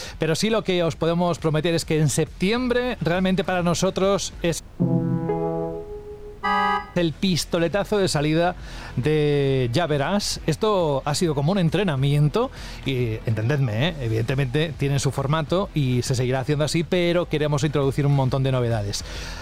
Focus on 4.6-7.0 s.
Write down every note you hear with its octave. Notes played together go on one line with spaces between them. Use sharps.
C3 E3 F3
G#4
G3 G4 G#4 B5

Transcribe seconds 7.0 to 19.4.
el pistoletazo de salida de Ya Verás. Esto ha sido como un entrenamiento y entendedme, ¿eh? evidentemente tiene su formato y se seguirá haciendo así, pero queremos introducir un montón de novedades.